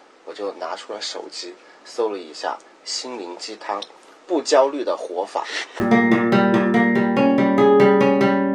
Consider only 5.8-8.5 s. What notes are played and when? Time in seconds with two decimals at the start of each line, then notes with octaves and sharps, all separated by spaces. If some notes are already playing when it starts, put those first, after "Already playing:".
Already playing: A#2 G3
5.91 A#3
6.11 A#2
6.32 G3
6.54 A#2
6.74 A#3
6.95 G3
7.17 C#4
7.38 G3
7.58 G#4
7.80 G3
8.01 C#4
8.21 G3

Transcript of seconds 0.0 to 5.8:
我就拿出了手机搜了一下心灵鸡汤。不焦虑的活法，